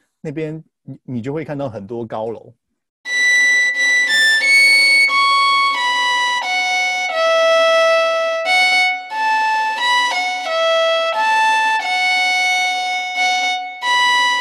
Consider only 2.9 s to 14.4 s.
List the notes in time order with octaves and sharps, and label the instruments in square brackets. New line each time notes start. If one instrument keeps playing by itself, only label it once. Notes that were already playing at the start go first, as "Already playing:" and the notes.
[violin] B6
B6
A6
C#7
C#6
B5
F#5
E5
F#5
A5
B5
F#5
E5
A5
F#5
F#5
B5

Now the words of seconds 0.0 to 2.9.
那边你你就会看到很多高楼，